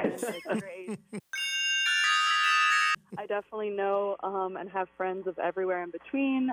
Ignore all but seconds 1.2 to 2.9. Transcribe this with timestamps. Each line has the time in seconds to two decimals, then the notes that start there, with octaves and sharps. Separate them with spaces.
1.33 G6 C#7 F7
1.86 F6 F#6 A6 D7
2.04 D#6 G#6 B6
2.27 E6 B6
2.44 E6 B6 E7
2.70 G#6 A#6 C#7